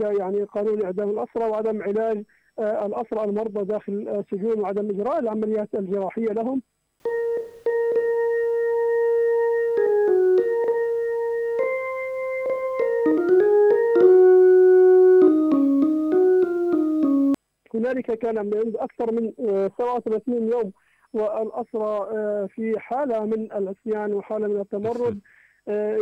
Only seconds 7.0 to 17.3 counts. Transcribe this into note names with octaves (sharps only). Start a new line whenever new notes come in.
A#4
A#4
A#4
G#4
F#4
A#4
A#4
C5
C5
A#4
D#4
F4
F#4
G#4
A#4
F4
F#4
D#4
C#4
D#4
F#4
F4
D#4
C#4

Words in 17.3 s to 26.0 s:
هنالك كان من أكثر من 37 آه، يوم والأسرى آه، في حالة من العصيان وحالة من التمرد